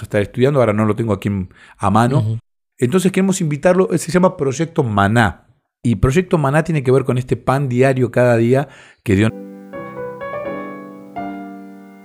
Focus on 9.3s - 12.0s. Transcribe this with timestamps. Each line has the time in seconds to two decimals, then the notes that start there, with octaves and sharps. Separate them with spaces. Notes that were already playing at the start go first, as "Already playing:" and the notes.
Already playing: G3 B3 D4 G4 B4
9.73 C3 E3 G3 C#5
9.97 B4
10.21 C#5
10.33 D5
10.44 D3 G3 B3 E4 G#4 C#5
11.16 G3 A#3 D4 F5